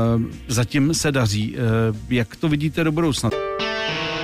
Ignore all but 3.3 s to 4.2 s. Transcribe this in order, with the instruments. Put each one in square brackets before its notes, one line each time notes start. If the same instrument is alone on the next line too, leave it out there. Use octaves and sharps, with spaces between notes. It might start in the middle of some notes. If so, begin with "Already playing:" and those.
[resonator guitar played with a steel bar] G4 A4 D5
[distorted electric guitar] A3
D#3 E3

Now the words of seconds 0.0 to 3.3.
uh, zatím se daří. Jak to vidíte do budoucna?